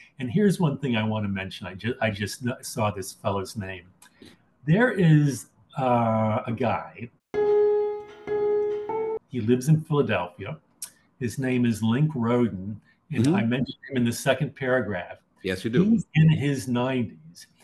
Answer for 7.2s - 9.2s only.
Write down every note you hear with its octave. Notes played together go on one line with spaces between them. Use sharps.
G#4
G#4
A4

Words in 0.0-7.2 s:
And here's one thing I want to mention. I just I just saw this fellow's name. There is uh, a guy.